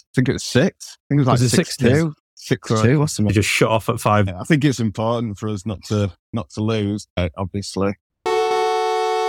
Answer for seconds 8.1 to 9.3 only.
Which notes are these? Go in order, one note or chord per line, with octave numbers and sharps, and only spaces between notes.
F#4 A4
F#4 A4